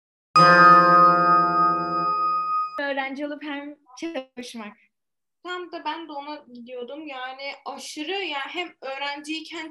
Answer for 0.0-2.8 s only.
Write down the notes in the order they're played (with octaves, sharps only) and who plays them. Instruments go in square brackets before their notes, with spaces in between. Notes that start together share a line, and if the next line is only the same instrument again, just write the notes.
[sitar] E2 F3 [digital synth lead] D#6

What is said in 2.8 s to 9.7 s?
öğrenci olup hem çalışmak. Tam da ben de ona gidiyordum. Yani aşırı yani hem öğrenciyken